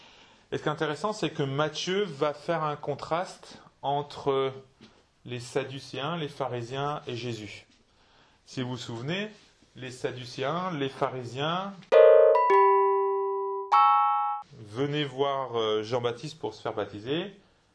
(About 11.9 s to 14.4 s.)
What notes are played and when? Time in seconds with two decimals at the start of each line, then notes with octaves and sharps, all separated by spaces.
11.92 A4 A#4 C5 C#5 D#5
12.35 B5
12.50 G4 B5
13.72 G#5 A#5 C#6 E6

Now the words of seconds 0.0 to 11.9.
Et ce qui est intéressant, c'est que Matthieu va faire un contraste entre les Sadducéens, les pharisiens et Jésus. Si vous vous souvenez, les Sadducéens, les pharisiens